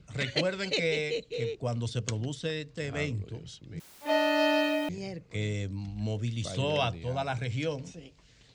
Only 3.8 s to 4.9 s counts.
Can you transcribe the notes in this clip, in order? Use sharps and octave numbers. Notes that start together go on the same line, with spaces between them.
D4 D#5